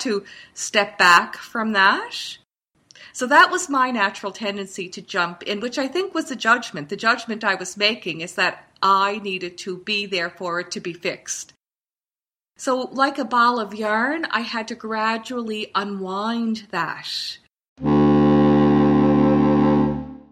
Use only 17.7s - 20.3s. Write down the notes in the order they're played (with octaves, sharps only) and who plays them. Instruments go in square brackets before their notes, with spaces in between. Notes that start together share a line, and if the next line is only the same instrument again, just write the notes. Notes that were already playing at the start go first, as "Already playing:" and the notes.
[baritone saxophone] D2 [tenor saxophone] C4